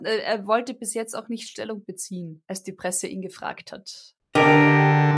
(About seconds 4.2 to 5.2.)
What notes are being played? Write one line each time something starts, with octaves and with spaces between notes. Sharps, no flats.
D3 D4 G4 A#4 D#5 A#6 D7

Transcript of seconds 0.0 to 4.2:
Er, er wollte bis jetzt auch nicht Stellung beziehen, als die Presse ihn gefragt hat.